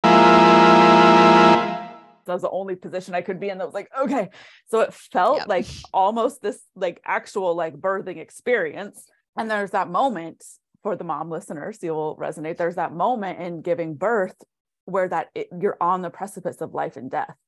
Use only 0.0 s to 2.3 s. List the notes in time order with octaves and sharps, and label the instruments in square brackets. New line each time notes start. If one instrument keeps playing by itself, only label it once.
[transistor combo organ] F3 G#3 A#3 E4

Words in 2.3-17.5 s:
That was the only position I could be in. That was like, okay. So it felt yep. like almost this like actual like birthing experience. And there's that moment for the mom listeners, you'll resonate. There's that moment in giving birth where that it, you're on the precipice of life and death.